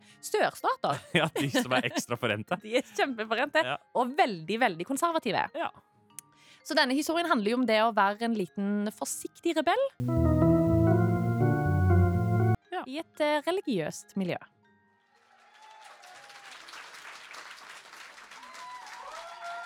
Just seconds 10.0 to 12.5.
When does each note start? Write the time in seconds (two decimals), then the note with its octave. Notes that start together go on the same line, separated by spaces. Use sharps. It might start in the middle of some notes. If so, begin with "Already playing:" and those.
Already playing: B2
10.08 E4
10.17 E2
10.25 D#4
10.42 E3 E4
10.66 A2
10.87 F#4
10.91 F3 F4
11.16 A#2
11.40 D3 F#4
11.65 F#2
11.90 F3 F4
12.15 A2
12.40 F#4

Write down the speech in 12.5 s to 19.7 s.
Ja. i et eh, religiøst miljø.